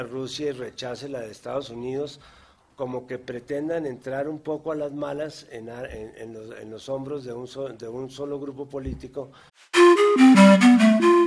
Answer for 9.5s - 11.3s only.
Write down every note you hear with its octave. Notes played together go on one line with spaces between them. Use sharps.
F4
G#4
C4
G3
B3
A3
F4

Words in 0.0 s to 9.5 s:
de Rusia y rechace la de Estados Unidos, como que pretendan entrar un poco a las malas en, en- en los, en los hombros de un, so- de un solo grupo político